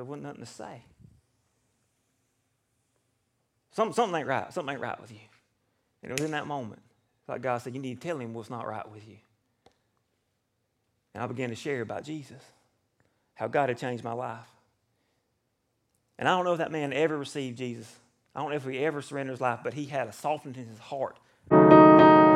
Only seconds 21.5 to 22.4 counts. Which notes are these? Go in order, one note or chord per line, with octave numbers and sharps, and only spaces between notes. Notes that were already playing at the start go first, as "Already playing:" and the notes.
Already playing: D#2 C#3 F#3 A3 D#4
D#4
D#4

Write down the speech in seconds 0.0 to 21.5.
there wasn't nothing to say. Something, something ain't right. Something ain't right with you. And it was in that moment, like God said, you need to tell him what's not right with you. And I began to share about Jesus, how God had changed my life. And I don't know if that man ever received Jesus. I don't know if he ever surrendered his life, but he had a softening in his heart